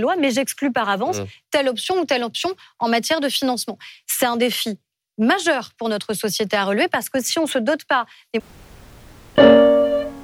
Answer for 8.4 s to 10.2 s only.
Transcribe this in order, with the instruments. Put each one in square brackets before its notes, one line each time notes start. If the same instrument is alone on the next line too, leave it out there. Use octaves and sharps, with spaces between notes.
[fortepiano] A#3 C#4 C#5 [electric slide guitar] D5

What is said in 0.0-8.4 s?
de loi, mais j'exclus par avance Mm. telle option ou telle option en matière de financement. C'est un défi majeur pour notre société à relever parce que si on ne se dote pas des